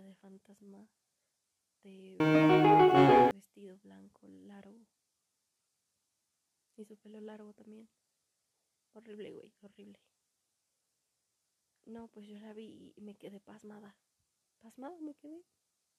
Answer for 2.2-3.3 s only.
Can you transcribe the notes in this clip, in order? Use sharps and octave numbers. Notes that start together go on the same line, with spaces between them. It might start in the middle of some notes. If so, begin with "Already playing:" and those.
Already playing: D#3
D#4
F#4
G#4
F#4
C#3 F#4
B2 G#4